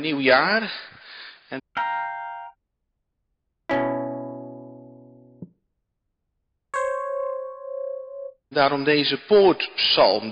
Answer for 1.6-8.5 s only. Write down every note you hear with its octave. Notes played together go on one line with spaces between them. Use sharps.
F5 G5 A#5
B2 C#4 E4
C5 C#5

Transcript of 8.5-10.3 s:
daarom deze poortpsalm.